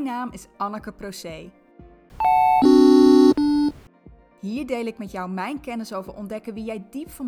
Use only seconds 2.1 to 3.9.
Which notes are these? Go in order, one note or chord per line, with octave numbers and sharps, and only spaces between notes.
F#5 A5
C4 D4 F#4
D4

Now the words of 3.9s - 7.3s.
Hier deel ik met jou mijn kennis over ontdekken wie jij diep van